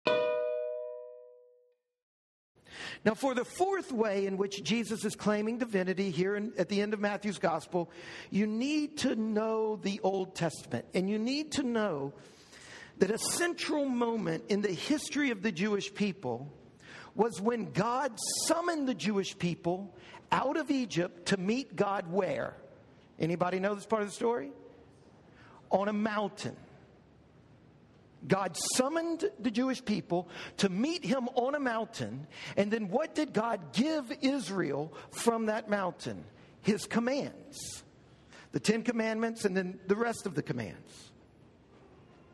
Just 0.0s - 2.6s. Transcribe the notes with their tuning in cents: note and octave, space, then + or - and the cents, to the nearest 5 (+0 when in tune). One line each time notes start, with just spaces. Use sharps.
B4 -5 D#5 -25